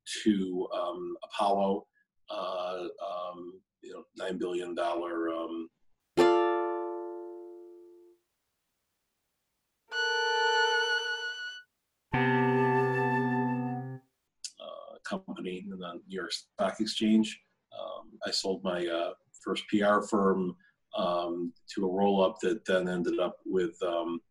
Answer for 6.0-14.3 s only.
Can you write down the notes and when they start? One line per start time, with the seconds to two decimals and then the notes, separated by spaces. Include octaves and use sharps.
6.17 F4 A4 D5 F5
9.94 A4 A#4 F#6
12.13 C3 B3 G4 A5